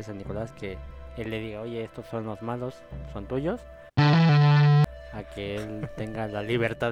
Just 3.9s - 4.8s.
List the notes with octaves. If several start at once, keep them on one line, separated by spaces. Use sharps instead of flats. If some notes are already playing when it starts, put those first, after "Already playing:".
D3
E3
D3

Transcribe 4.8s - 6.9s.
a que él tenga la libertad